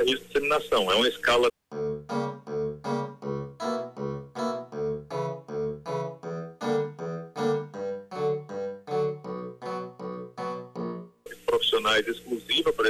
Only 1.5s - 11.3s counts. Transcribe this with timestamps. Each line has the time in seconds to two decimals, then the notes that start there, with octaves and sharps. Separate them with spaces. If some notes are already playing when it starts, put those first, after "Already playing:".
1.72 D2
2.09 C#3 G3 A#3
2.47 D2
2.84 C#3 G3 A#3
3.22 C#2
3.60 B2 A#3 E4
3.97 C#2
4.36 B2 A#3 E4
4.72 D2
5.11 C#3 E3
5.49 D2
5.86 C#3 E3
6.23 E2
6.61 D3 G3 A#3 D4
6.99 E2
7.36 D3 G3 A#3 D4
7.74 G2
8.12 D3 F#3
8.49 G2
8.88 D3 F#3
9.25 B1
9.62 B2 F#3
10.00 B1
10.38 B2 F#3
10.76 A#1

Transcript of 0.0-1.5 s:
risco de disseminação. É uma escala